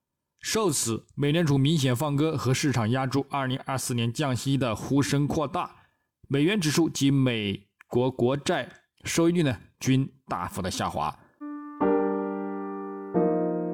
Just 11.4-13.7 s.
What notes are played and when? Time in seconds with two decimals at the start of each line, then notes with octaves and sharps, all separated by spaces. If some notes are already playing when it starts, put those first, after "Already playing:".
Already playing: D4
11.80 G3 D4 G4 A#4
13.14 F3 A#3 D#4 A#4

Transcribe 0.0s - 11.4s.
受此，美联储明显放鸽和市场压住2024年降息的呼声扩大，美元指数及美国国债收益率呢均大幅的下滑，